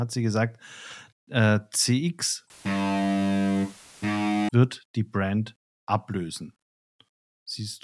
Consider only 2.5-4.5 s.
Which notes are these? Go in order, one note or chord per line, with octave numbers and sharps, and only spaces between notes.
G2
G#2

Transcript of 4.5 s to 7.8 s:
wird die Brand ablösen. Siehst